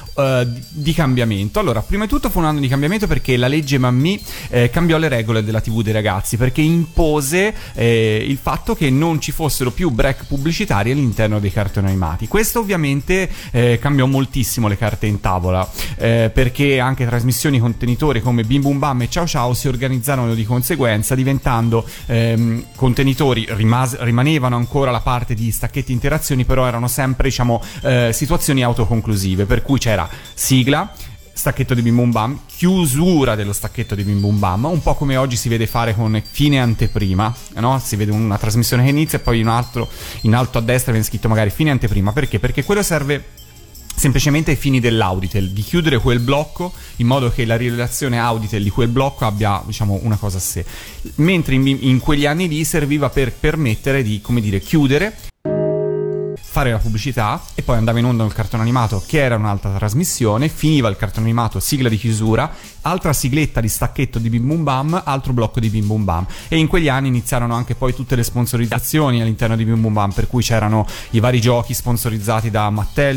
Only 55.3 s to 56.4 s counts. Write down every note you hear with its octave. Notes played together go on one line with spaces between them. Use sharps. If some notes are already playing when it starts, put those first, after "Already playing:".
D#3 G#3 D#4 F#4 G#4